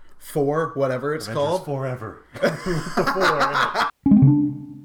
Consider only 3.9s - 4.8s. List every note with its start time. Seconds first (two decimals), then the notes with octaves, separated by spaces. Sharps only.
4.06 C#4
4.11 G#3
4.17 C4
4.22 C#3
4.27 D4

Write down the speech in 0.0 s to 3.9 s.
Four, whatever it's Avengers called. forever. four